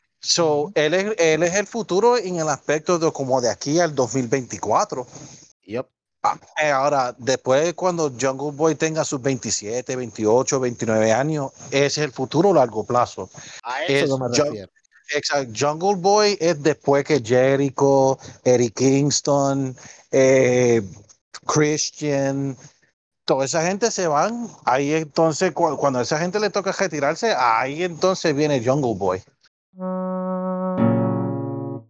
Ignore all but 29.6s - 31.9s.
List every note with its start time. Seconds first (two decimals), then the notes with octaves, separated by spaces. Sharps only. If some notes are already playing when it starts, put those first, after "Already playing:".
29.76 F#3
30.78 A#2 C#3